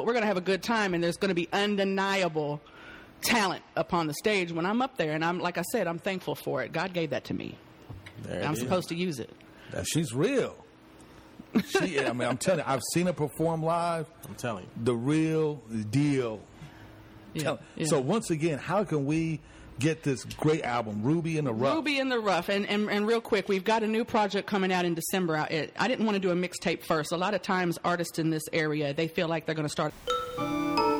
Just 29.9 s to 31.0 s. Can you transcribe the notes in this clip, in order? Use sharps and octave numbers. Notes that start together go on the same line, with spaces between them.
B4 E6
E3 D4 D6
D4 A4 A#5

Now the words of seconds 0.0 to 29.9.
But we're going to have a good time, and there's going to be undeniable talent upon the stage when I'm up there. And I'm like I said, I'm thankful for it. God gave that to me. I'm is. supposed to use it. Now, she's real. She, I mean, I'm telling you, I've seen her perform live. I'm telling you. The real deal. Yeah, Tell- yeah. So, once again, how can we get this great album, Ruby in the Rough? Ruby in the Rough, and, and and real quick, we've got a new project coming out in December. I, I didn't want to do a mixtape first. A lot of times, artists in this area they feel like they're going to start